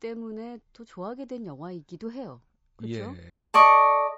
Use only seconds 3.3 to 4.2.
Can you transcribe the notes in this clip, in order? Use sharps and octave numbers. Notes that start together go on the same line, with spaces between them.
A4 D5 D#5 C#6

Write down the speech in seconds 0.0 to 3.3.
때문에 더 좋아하게 된 영화이기도 해요. 그렇죠? 예.